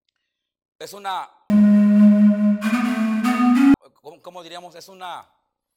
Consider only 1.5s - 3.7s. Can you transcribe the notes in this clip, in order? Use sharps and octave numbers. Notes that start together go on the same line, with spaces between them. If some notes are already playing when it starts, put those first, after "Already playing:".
Already playing: G#3
A3
B3
A3
B3
C#4